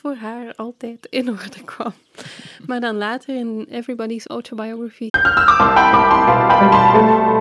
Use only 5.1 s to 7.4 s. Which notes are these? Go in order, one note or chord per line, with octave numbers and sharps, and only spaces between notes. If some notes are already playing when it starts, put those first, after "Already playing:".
G6
F6
E6
D6
C2 A5 C6
G5 B5
C2 B5 D6
A5 C6
B2 F5 A5
G5 B5
G3
A5 C6
A3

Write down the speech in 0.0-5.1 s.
voor haar altijd in orde kwam. Maar dan later in Everybody's Autobiography